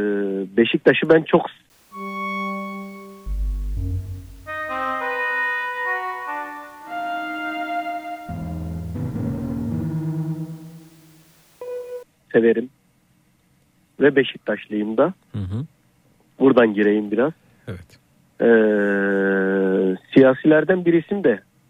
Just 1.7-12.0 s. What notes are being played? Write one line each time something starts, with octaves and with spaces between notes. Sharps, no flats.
G3 C#6
G1
F#2
D#4 D#5
C4 D#5
B4 A#5
F#4
D4
D#4 F5
E2 G#2
G#2 C3 D#3 B3
E1 G#2 C#3 A#3
D#3 E3
B4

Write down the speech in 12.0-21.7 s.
severim. Ve Beşiktaşlıyım da. Hı hı. Buradan gireyim biraz. Evet. E, siyasilerden birisini de